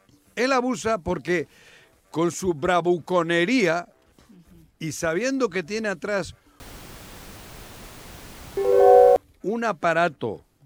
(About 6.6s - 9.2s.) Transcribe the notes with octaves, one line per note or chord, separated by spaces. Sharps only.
G4
B4
C#5
F#5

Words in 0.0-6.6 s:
Él abusa porque con su bravuconería y sabiendo que tiene atrás